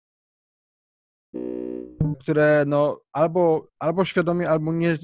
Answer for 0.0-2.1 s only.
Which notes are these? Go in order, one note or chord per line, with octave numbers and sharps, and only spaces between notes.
B1
D#3 D4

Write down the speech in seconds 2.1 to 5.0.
które no, albo, albo świadomie, albo, nie,